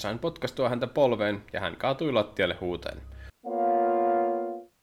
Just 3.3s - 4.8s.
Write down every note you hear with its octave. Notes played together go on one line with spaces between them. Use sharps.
A#3 B3 F4 C#5 F5